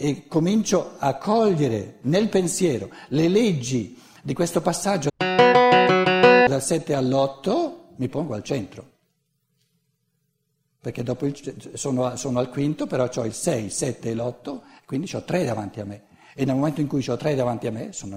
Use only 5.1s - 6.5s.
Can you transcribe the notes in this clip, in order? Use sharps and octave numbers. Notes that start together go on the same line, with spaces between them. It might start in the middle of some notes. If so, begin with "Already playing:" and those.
F#3
B3
B3
F#3
F#3
F#3
B3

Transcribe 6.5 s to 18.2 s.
dal 7 all'8, mi pongo al centro. Perché dopo il, sono, sono, al quinto, però ho il 6, il 7 e l'8, quindi ho tre davanti a me. E nel momento in cui ho tre davanti a me, sono